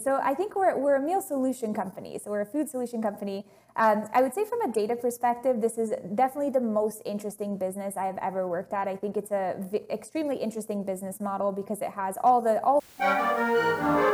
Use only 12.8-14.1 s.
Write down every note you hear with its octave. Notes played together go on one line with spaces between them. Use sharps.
G3 C#4 F#5 G5
A#3 B3 D5
A#3 A#4
G#2 E3 A#4 F#6
E2 D#3 G3 A#3 D4
F#3 A3 G#4 A4 C5 D5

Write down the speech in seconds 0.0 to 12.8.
So I think we're, we're a meal solution company. So we're a food solution company. Um, I would say from a data perspective, this is definitely the most interesting business I have ever worked at. I think it's a v- extremely interesting business model because it has all the all